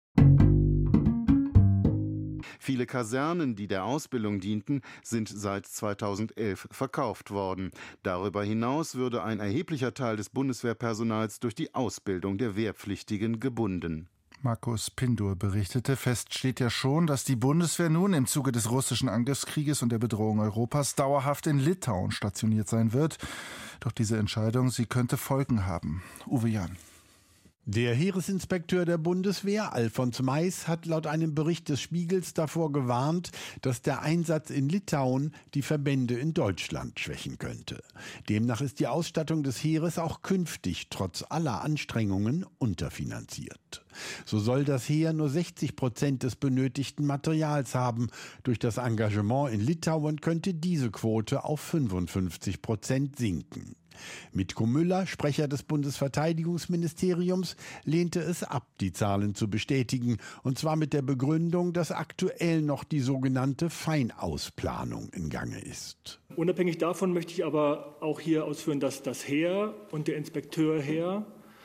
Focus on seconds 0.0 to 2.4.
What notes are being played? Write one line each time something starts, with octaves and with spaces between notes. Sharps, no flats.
F#1
G1
G1
A#3
C#4
G2
G#1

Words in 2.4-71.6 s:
Viele Kasernen, die der Ausbildung dienten, sind seit 2011 verkauft worden. Darüber hinaus würde ein erheblicher Teil des Bundes Bundeswehrpersonals durch die Ausbildung der Wehrpflichtigen gebunden. Markus Pindur berichtete, fest steht ja schon, dass die Bundeswehr nun im Zuge des russischen Angriffskrieges und der Bedrohung Europas dauerhaft in Litauen stationiert sein wird. Doch diese Entscheidung, sie könnte Folgen haben. Uwe Jan. Der Heeresinspekteur der Bundeswehr, Alfons Mais, hat laut einem Bericht des Spiegels davor gewarnt, dass der Einsatz in Litauen die Verbände in Deutschland schwächen könnte. Demnach ist die Ausstattung des Heeres auch künftig trotz aller Anstrengungen unterfinanziert. So soll das Heer nur 60 Prozent des benötigten Materials haben. Durch das Engagement in Litauen könnte diese Quote auf 55 Prozent sinken. Mitko Müller, Sprecher des Bundesverteidigungsministeriums, lehnte es ab, die Zahlen zu bestätigen, und zwar mit der Begründung, dass aktuell noch die sogenannte Feinausplanung in Gange ist. Unabhängig davon möchte ich aber auch hier ausführen, dass das Heer und der Inspekteur Heer